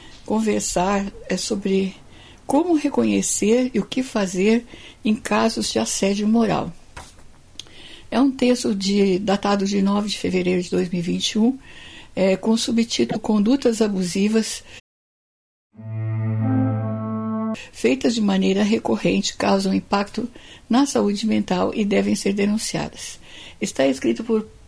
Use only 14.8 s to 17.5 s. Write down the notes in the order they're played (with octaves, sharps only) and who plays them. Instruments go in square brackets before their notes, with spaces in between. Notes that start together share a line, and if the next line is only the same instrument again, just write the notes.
[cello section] A2
[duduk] C4
A3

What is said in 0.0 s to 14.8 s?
conversar é, sobre como reconhecer e o que fazer em casos de assédio moral. É um texto de, datado de 9 de fevereiro de 2021, é, com o subtítulo Condutas abusivas